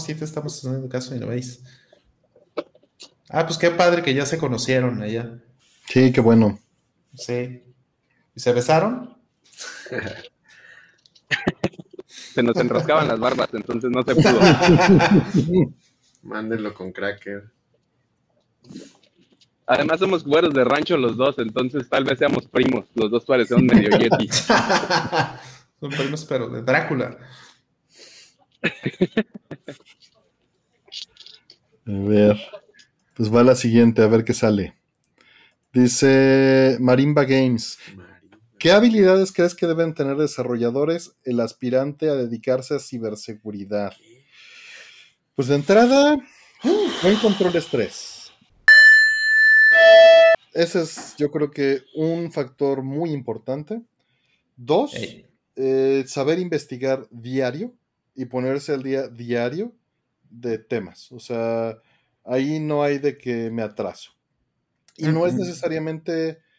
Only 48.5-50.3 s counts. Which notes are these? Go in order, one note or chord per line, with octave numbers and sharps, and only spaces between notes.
A6
E5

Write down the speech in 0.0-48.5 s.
Sí te estamos haciendo caso y no veis. Ah, pues qué padre que ya se conocieron allá. Sí, qué bueno. Sí. ¿Y se besaron? Se nos enroscaban las barbas, entonces no se pudo. Mándenlo con cracker. Además somos güeros de rancho los dos, entonces tal vez seamos primos. Los dos parecemos medio yeti. Son primos, pero de Drácula. A ver. Pues va la siguiente, a ver qué sale. Dice Marimba Games. ¿Qué habilidades crees que deben tener desarrolladores el aspirante a dedicarse a ciberseguridad? Pues de entrada, buen control de estrés.